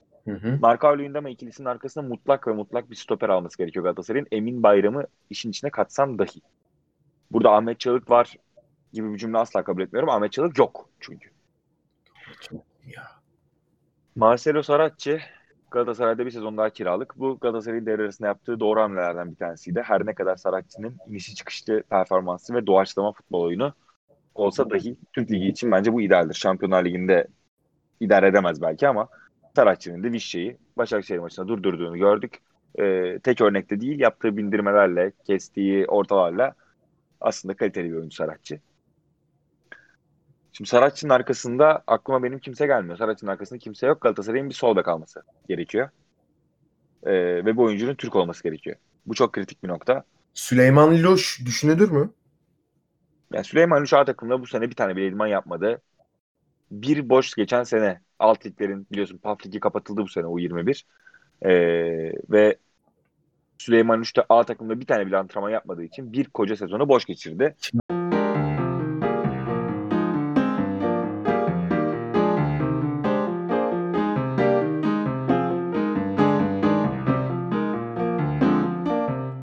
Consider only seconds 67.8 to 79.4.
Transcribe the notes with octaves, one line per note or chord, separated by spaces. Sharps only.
F3
G#3 D4 G4 A#4
D2
C3 F3
D#3
G3 A#3 F4 G#4
C2
A#2 F3 A#3
G#2
F3 G#3 D#4
D3
G#3 C4
G2
F3 A#3 D4
G#2
G3 A#3 F4 G#4
F2
D#3 G3 A#3
A#2
F3 G#3 D4 G#4
D2
C3 D#3
D3
G#3 D4 G4 C5
F3
A#3 D4 G#4 C5
F3
G#3 D#4 G#4
C3
G3 A#3 D4 G4
D#3
G#3 D#4
C3
F3 C4 F4 G#4
F3
G#3 D#4 A#4
G2
D3 G#3 D4 G#4
G2
D#3 G#3 D4 G#4
C2
C3 G3 C4
F3
G#3 D#4 A#4
A#2
F3 A#3
D2
D3 F3 G#3 C4
F3
A#3 D4
C3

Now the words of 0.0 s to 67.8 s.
Hı hı. Marka Luyendama ikilisinin arkasında mutlak ve mutlak bir stoper alması gerekiyor Galatasaray'ın. Emin Bayram'ı işin içine katsam dahi. Burada Ahmet Çalık var gibi bir cümle asla kabul etmiyorum. Ahmet Çalık yok çünkü. Ya. Marcelo Saratçı Galatasaray'da bir sezon daha kiralık. Bu Galatasaray'ın devre arasında yaptığı doğru hamlelerden bir tanesiydi. Her ne kadar Saratçı'nın inişi çıkışlı performansı ve doğaçlama futbol oyunu olsa dahi Türk Ligi için bence bu idealdir. Şampiyonlar Ligi'nde idare edemez belki ama Saratçı'nın da Vişçe'yi Başakşehir maçında durdurduğunu gördük. Ee, tek örnekte değil yaptığı bindirmelerle, kestiği ortalarla aslında kaliteli bir oyuncu Saratçı. Şimdi Saratçı'nın arkasında aklıma benim kimse gelmiyor. Saratçı'nın arkasında kimse yok. Galatasaray'ın bir sol bek alması gerekiyor. Ee, ve bu oyuncunun Türk olması gerekiyor. Bu çok kritik bir nokta. Süleyman Liloş düşünülür mü? Yani Süleyman Liloş A takımda bu sene bir tane bile idman yapmadı. Bir boş geçen sene alt liglerin biliyorsun PAF ligi kapatıldı bu sene U21. Ee, ve Süleyman Üç'te A takımda bir tane bile antrenman yapmadığı için bir koca sezonu boş geçirdi.